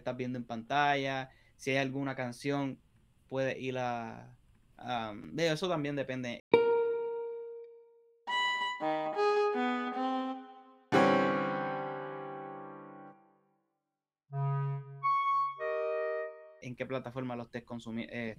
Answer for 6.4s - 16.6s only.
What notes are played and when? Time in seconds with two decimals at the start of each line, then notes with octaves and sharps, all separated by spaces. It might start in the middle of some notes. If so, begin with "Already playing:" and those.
6.54 A#4
8.29 B5
8.81 D#3
9.15 G#4
9.54 B3
9.95 C4
10.92 D3 E3 G3 C4 C#4
14.32 C#3
15.04 C#6
15.59 G4 A#4 D#5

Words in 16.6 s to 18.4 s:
en qué plataforma lo estés, eh,